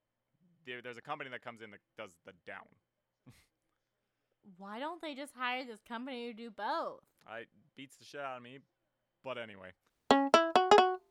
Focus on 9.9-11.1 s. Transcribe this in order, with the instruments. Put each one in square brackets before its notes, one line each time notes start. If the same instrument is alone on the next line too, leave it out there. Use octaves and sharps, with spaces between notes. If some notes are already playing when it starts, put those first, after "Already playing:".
[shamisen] C#4
E4
F#4
G#4
F#4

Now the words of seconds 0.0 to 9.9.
There, there's a company that comes in that does the down. Why don't they just hire this company to do both? I beats the shit out of me. But anyway.